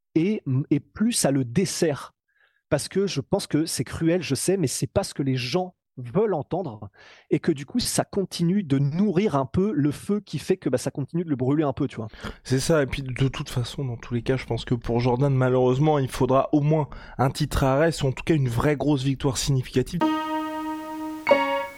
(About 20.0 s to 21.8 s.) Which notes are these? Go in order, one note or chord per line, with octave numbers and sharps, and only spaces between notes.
D#4
C#4 A#5 C#7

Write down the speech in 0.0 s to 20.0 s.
et, plus ça le dessert. Parce que je pense que c'est cruel, je sais, mais c'est pas ce que les gens veulent entendre et que du coup ça continue de nourrir un peu le feu qui fait que bah, ça continue de le brûler un peu tu vois. C'est ça et puis de toute façon dans tous les cas je pense que pour Jordan malheureusement il faudra au moins un titre à arrêt ou en tout cas une vraie grosse victoire significative.